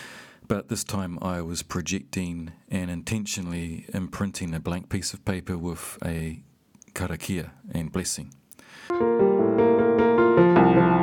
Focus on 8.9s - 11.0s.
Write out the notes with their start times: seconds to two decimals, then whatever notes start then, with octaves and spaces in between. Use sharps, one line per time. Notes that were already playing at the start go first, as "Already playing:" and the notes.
Already playing: F4
9.00 A#3
9.19 G3
9.39 A2
9.58 A#3
9.79 A#3
9.98 A#3
10.18 F4
10.37 F3
10.56 C2
10.77 F3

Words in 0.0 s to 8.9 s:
but this time I was projecting and intentionally imprinting a blank piece of paper with a karakia and blessing.